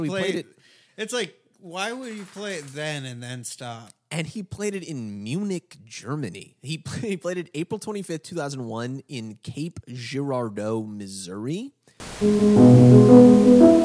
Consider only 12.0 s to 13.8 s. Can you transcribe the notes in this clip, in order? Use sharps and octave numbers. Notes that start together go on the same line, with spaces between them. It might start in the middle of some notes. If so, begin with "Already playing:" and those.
G#3
G#3
B2
B2
G#3
B3
G#3
B3
E4